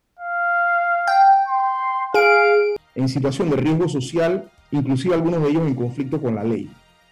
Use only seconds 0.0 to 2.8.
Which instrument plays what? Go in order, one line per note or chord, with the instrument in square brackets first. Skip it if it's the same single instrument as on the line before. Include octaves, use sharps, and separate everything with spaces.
[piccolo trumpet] F5
[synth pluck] G5
[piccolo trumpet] C6
[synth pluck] G#4 D7 [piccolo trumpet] F5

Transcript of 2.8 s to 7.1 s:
en situación de riesgo social, inclusive algunos de ellos en conflicto con la ley.